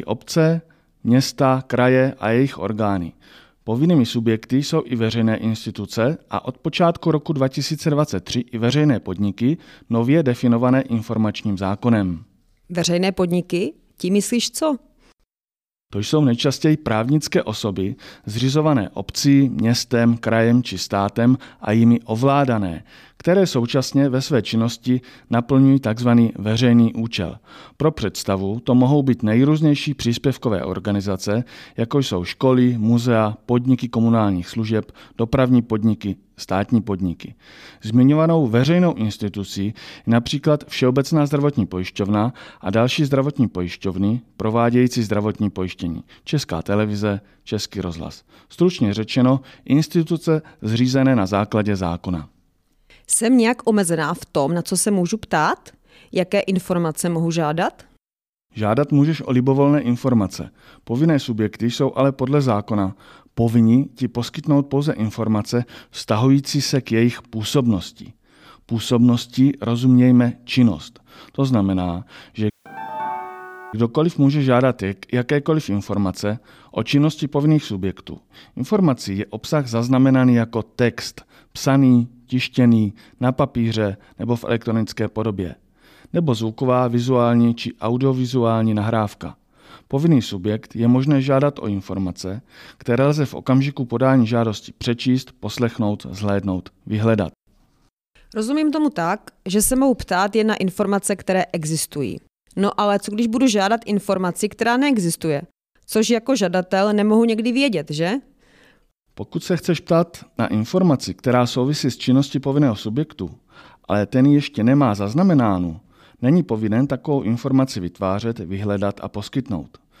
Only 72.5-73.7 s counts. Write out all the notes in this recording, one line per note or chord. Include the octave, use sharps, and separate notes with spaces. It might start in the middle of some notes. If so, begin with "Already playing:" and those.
G5
A5
D#5
F#4